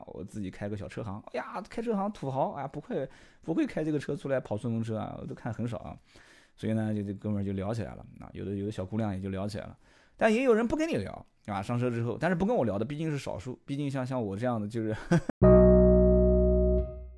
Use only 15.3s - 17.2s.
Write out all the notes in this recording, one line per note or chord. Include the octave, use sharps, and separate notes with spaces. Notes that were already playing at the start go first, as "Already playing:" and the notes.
B1 F#4 D#5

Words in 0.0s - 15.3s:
我自己开个小车行。哎呀，开车行土豪啊，不会不会开这个车出来跑顺风车啊，我都看很少啊。所以呢，就这哥们儿就聊起来了啊，有的有的小姑娘也就聊起来了，但也有人不跟你聊啊。上车之后，但是不跟我聊的毕竟是少数，毕竟像像我这样的，就是